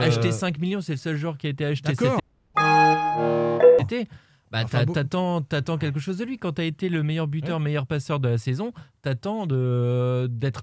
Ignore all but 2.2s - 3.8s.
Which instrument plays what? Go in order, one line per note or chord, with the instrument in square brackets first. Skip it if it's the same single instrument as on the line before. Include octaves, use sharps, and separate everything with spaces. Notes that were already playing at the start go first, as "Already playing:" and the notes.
[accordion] D#3 G#5 [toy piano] D#6
[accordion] A#2 D#3
[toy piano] B4 D#5